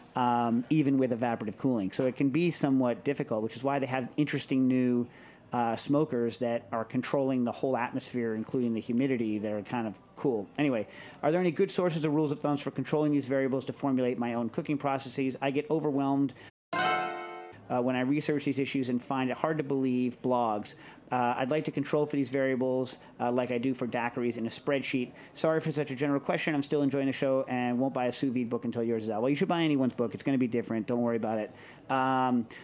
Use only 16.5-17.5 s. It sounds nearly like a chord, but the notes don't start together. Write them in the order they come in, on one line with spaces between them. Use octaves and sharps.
F4 C5 F#5 D#5 A4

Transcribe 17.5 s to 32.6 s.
uh, when I research these issues and find it hard to believe blogs. Uh, I'd like to control for these variables uh, like I do for daiquiris in a spreadsheet. Sorry for such a general question. I'm still enjoying the show and won't buy a sous vide book until yours is out. Well, you should buy anyone's book. It's going to be different. Don't worry about it. Um,